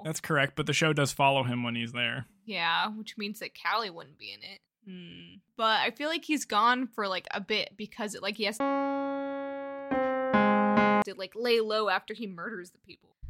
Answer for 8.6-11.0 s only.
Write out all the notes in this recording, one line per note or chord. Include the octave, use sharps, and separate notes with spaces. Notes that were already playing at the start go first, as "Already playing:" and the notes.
Already playing: C#4
C4
G#3
G#3